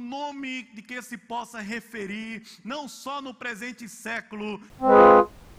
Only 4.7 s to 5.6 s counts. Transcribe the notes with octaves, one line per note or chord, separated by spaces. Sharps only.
G#3 C4 F4 G#4 B4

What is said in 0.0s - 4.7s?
nome de que se possa referir, não só no presente século,